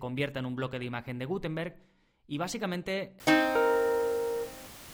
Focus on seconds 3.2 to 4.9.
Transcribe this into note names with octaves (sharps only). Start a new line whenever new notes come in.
C4 D#4
A#4